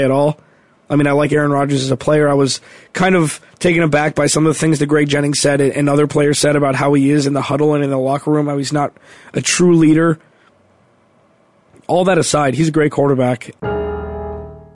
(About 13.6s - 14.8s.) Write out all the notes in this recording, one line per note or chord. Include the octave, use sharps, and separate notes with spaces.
D#1 A#1 G#4 F6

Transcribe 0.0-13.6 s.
at all, I mean, I like Aaron Rodgers as a player. I was kind of taken aback by some of the things that Greg Jennings said and other players said about how he is in the huddle and in the locker room, how he's not a true leader. All that aside, he's a great quarterback